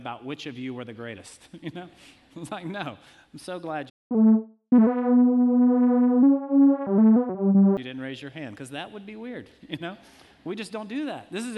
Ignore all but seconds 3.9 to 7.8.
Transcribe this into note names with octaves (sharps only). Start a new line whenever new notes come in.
B3
A3
B3
A3
B3
C#4
G3
A3
B3
F#3
G3
G3